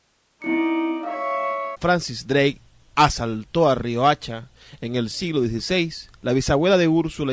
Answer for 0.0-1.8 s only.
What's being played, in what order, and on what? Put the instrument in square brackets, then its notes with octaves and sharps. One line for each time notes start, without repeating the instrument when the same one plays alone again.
[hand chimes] C4 E4 C#7 [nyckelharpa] D#4 D5
[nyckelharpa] C#5 E5 [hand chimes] F5